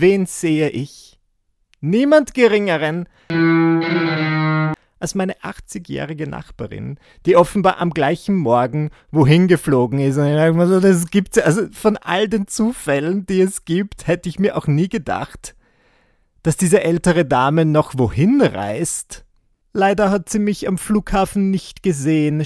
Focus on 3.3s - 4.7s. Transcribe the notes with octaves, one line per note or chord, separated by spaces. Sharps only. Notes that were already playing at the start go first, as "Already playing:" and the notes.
Already playing: E3
E3
F3
E3
D#3
D#3